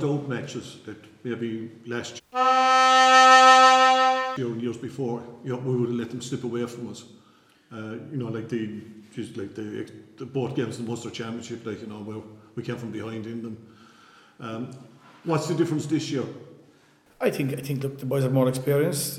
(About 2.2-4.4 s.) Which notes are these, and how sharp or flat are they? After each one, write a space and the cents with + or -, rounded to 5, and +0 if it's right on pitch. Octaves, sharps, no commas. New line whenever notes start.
C4 -15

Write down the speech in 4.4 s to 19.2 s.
year and years before, you know, we would have let them slip away from us. Uh, you know, like the just like the, the both games in the Munster Championship, like you know, where we came from behind in them. Um, what's the difference this year? I think I think the, the boys have more experience.